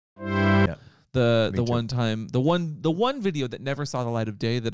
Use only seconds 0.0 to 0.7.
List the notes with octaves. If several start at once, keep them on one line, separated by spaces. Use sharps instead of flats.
G2 G3 E4 C5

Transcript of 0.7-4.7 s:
Yeah. The Me the too. one time the one the one video that never saw the light of day that